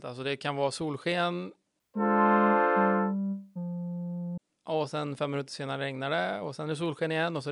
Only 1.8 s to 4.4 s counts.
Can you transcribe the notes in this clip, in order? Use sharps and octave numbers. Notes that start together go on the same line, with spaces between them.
G#3 D4 F4 A4 C5
G3
F3